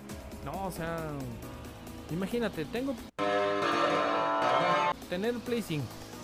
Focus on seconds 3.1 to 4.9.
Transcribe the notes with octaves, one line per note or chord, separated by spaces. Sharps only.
G2
A2
A2
A#2
G2
A2
A#2
C3
F3
G3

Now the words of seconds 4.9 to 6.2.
tener Play 5